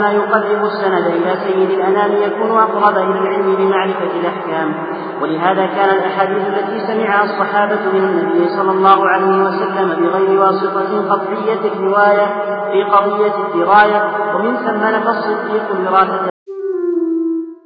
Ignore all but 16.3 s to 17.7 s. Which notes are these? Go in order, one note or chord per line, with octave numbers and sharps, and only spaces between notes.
G4
F#4
F4
E4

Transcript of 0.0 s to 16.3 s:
ما يقرب السند إلى سيد الأنام يكون أقرب إلى العلم بمعرفة الأحكام. ولهذا كان الأحاديث التي سمعها الصحابة من النبي صلى الله عليه وسلم بغير واسطة قطعية الرواية في قضية الدراية ومن ثم نفى الصديق الوراثة